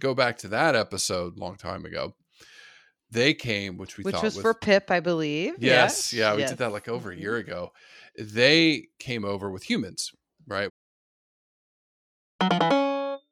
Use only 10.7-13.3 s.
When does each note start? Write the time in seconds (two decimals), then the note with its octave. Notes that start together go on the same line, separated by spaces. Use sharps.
12.41 F#3
12.51 F3
12.61 E3
12.70 C#4